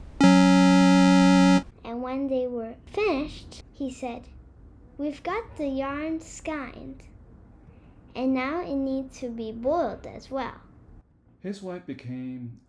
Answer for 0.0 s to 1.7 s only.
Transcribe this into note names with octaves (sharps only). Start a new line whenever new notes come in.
F#3 C#4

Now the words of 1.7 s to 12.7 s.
and when they were finished, he said, We've got the yarn skeined, and now it needs to be boiled as well. His wife became